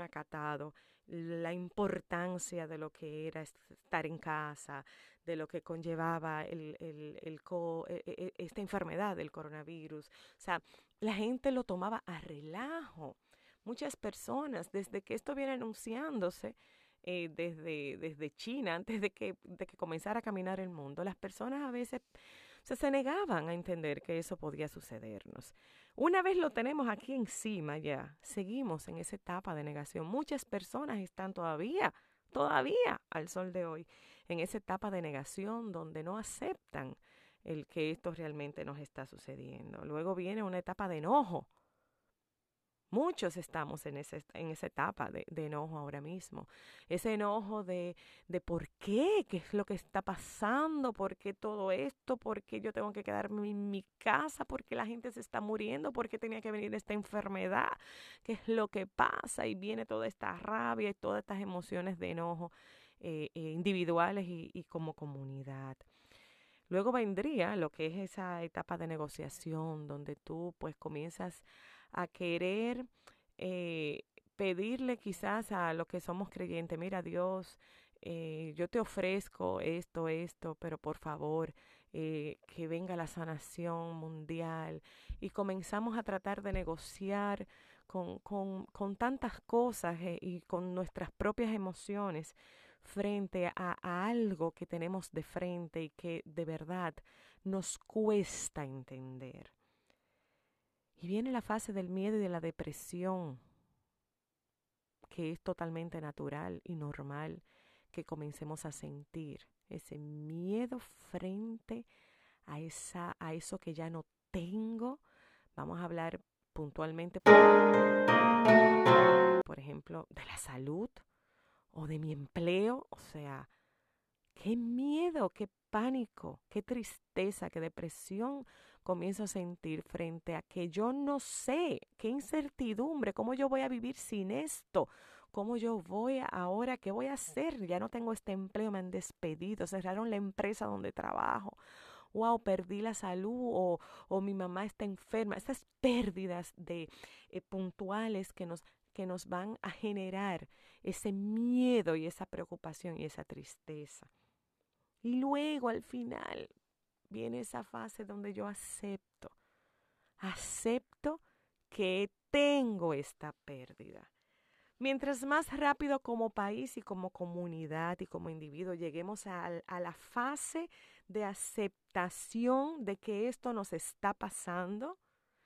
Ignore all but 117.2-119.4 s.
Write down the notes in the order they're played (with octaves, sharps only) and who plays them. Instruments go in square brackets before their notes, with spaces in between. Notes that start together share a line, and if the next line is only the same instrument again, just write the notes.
[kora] G#3 D4 G#4 A#4
C5
A#3 D#5
A3 F#4
F#3 C4 F4 F#4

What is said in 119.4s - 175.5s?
por ejemplo, de la salud o de mi empleo. O sea, qué miedo, qué pánico, qué tristeza, qué depresión comienzo a sentir frente a que yo no sé, qué incertidumbre, cómo yo voy a vivir sin esto, cómo yo voy ahora, qué voy a hacer, ya no tengo este empleo, me han despedido, cerraron la empresa donde trabajo. Wow, perdí la salud o, o mi mamá está enferma. Esas pérdidas de eh, puntuales que nos que nos van a generar ese miedo y esa preocupación y esa tristeza. Luego al final viene esa fase donde yo acepto, acepto que tengo esta pérdida. Mientras más rápido como país y como comunidad y como individuo lleguemos a, a, la fase de aceptación de que esto nos está pasando,